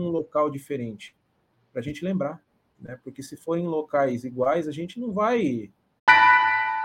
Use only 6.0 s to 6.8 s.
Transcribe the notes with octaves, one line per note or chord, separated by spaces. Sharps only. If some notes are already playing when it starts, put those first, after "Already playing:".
A5 B5 F#6 A#6 B6 D7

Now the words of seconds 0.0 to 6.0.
um local diferente? Para a gente lembrar, né? Porque se forem locais iguais, a gente não vai